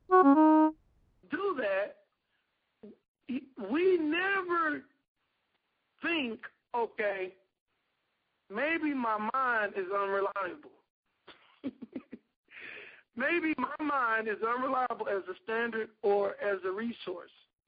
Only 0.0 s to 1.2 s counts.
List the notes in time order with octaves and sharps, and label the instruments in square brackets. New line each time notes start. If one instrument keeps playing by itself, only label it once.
[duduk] F#4
C#4
D#4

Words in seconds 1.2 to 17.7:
do that, we never think, okay, maybe my mind is unreliable. maybe my mind is unreliable as a standard or as a resource